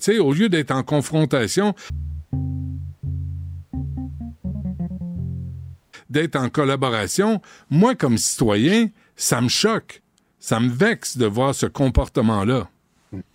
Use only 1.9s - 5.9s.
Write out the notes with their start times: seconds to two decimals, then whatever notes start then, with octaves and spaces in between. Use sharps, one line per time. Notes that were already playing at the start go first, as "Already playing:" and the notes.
Already playing: D#2 C#3
2.33 F2 C#3 C4
3.03 F2 C#3
3.73 D#2 C#3 C4
3.97 C4
4.21 A#3
4.44 D#2 C#3 F#3
4.55 G#3
4.65 F#3
4.80 F3
4.90 F#3
5.01 F3
5.15 F2 C3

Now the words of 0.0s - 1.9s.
sais, au lieu d'être en confrontation,